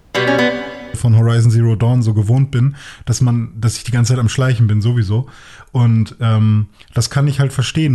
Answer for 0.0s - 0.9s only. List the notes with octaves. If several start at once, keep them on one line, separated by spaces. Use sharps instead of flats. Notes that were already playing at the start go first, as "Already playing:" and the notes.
B2 G3 B3
C#4
B3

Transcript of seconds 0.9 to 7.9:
von Horizon Zero Dawn so gewohnt bin, dass man, dass ich die ganze Zeit am Schleichen bin, sowieso. Und ähm, das kann ich halt verstehen.